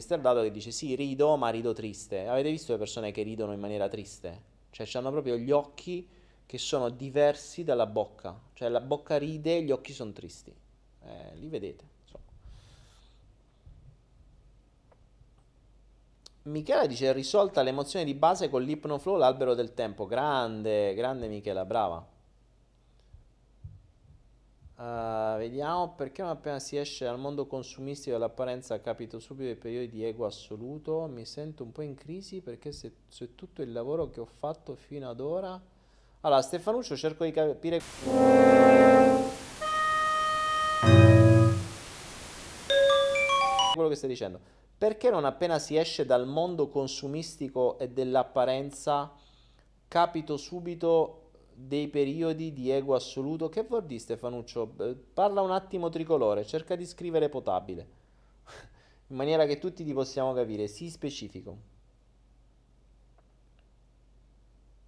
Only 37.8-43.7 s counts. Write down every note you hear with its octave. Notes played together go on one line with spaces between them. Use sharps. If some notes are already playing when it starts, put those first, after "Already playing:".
F#2 B2 A3 C4
D#5
G2 A#2 F3 E4 C#5 D#6 G6
C#5
D6
D7
C#6
G5
B5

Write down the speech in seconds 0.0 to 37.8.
Mr. Dado che dice sì, rido, ma rido triste. Avete visto le persone che ridono in maniera triste? Cioè hanno proprio gli occhi che sono diversi dalla bocca, cioè la bocca ride gli occhi sono tristi. eh, li vedete. Michela dice risolta l'emozione di base con l'ipnoflow, l'albero del tempo. Grande, grande Michela, brava. Uh, vediamo perché non appena si esce dal mondo consumistico dell'apparenza capito subito i periodi di ego assoluto. Mi sento un po' in crisi perché se, se tutto il lavoro che ho fatto fino ad ora. Allora, Stefanuccio, cerco di capire